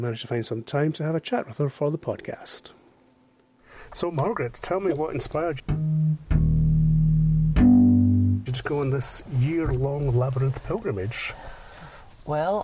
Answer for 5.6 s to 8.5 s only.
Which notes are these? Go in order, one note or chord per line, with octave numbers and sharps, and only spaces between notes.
D#3
D#1 D#3
G2 B3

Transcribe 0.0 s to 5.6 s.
managed to find some time to have a chat with her for the podcast. So, Margaret, tell me what inspired